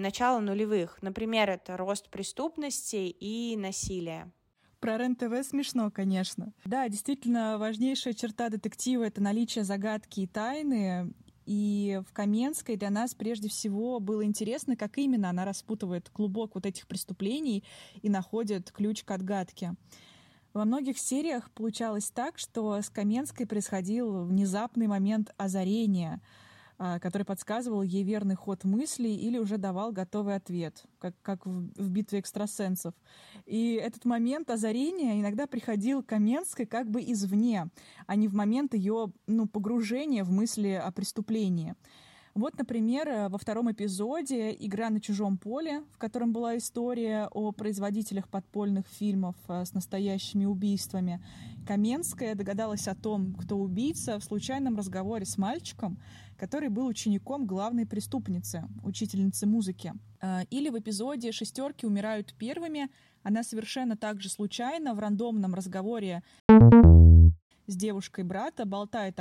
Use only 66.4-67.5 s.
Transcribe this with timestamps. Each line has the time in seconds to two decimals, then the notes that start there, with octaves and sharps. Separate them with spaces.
66.49 A3
66.61 A#2
66.72 A#3
66.84 E2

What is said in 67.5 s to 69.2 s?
с девушкой брата болтает